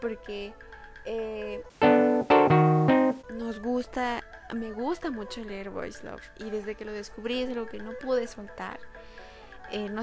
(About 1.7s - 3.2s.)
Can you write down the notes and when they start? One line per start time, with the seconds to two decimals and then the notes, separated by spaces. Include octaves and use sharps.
1.82 B3 D4 A4
2.30 D4 F#4 A4 A#4 C5 D5
2.50 D#3 F#4
2.88 C4 D#4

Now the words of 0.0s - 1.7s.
porque eh,